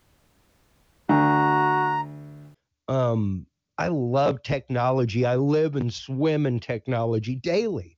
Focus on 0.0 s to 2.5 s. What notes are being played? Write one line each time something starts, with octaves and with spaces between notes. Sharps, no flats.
D2 F#4 A#5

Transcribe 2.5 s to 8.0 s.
Um, I love technology. I live and swim in technology daily.